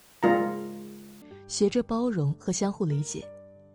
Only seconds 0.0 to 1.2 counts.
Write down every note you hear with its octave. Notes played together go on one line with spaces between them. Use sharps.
G#3 F4 A#4 A#5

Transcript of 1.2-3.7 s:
学着包容和相互理解，